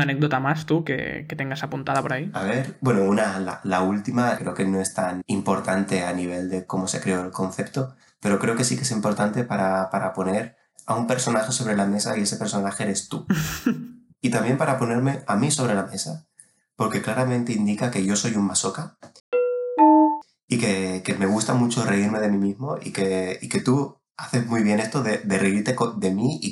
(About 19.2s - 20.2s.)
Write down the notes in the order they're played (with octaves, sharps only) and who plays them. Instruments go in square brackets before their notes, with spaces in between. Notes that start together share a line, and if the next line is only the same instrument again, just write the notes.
[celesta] B4
[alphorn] D#4 [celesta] A5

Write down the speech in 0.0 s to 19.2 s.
anécdota más tú que, que tengas apuntada por ahí? A ver, bueno, una, la, la última creo que no es tan importante a nivel de cómo se creó el concepto, pero creo que sí que es importante para, para poner a un personaje sobre la mesa y ese personaje eres tú. y también para ponerme a mí sobre la mesa, porque claramente indica que yo soy un masoca